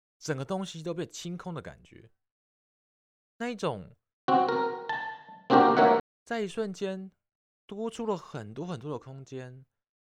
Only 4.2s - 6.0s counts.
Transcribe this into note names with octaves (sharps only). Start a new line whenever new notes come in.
C4 F#4
A#4
A5
A#3 C4 D4 F#4 G4 A#4
A#3 A#4 C#5 E5 F#5